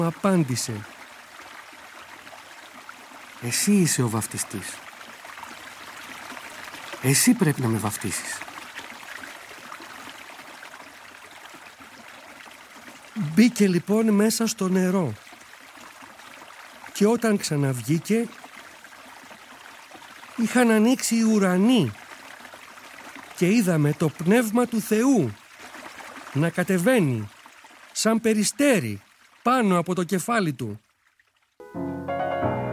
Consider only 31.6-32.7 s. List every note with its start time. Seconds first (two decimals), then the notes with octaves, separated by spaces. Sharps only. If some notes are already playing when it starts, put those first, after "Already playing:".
Already playing: G#4 B4
31.74 F#2 C#3 F3
32.08 C#5 F5
32.19 D#5 F#5
32.30 C#5 F5
32.42 B1 B2 G#3 D#4